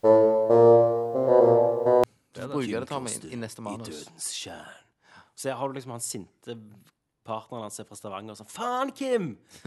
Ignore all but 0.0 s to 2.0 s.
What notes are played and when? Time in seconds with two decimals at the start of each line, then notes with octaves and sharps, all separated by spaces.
0.04 A2
0.49 A#2
1.15 C3
1.28 B2
1.40 A#2
1.86 B2